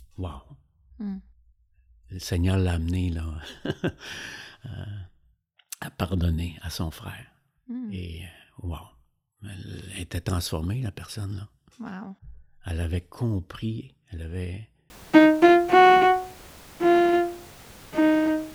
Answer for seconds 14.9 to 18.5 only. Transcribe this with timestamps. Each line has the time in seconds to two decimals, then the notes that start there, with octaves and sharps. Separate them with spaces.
15.14 D#4
15.42 F4
15.70 F#4
16.82 F4
17.95 D#4